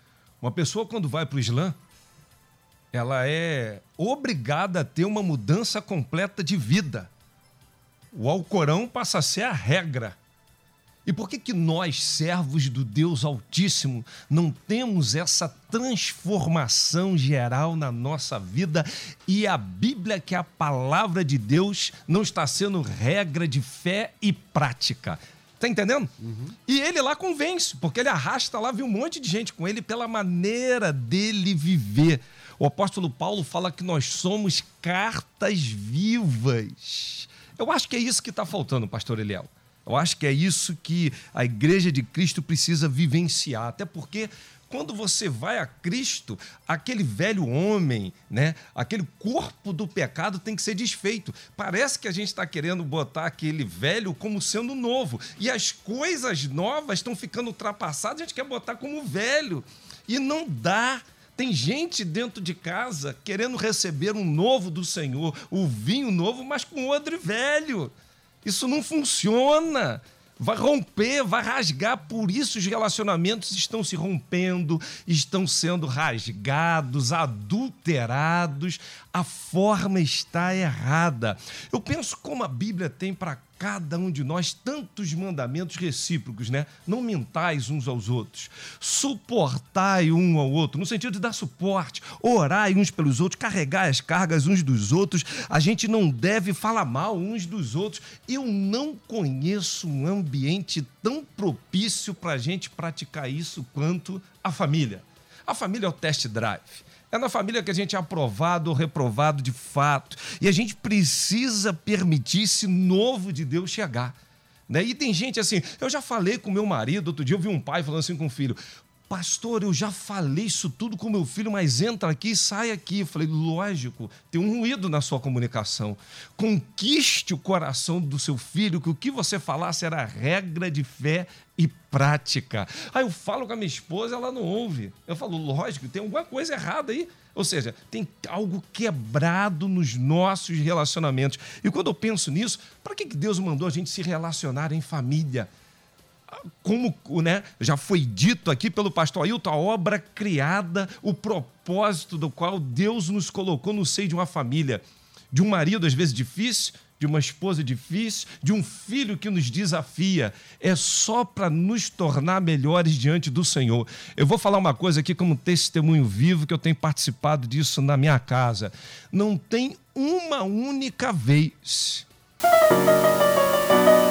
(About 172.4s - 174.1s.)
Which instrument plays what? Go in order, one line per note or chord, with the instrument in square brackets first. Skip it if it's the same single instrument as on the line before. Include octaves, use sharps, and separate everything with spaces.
[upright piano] F5
E5
D#5
C#3 F#3 A#3 D4 D5
D#5
D#5
D5
C#5
D5
B2 F#3 B3 D4 D5
D#5